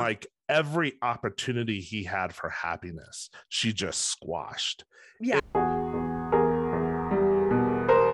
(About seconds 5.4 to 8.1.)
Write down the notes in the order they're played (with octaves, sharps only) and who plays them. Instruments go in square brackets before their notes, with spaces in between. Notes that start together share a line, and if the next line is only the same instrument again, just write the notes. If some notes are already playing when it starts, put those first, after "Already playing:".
[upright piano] E2 F#4 G#4
E2
E2 G#4 A#4
E2
G3
B2
A#4 C5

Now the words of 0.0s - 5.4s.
like every opportunity he had for happiness, she just squashed. yeah.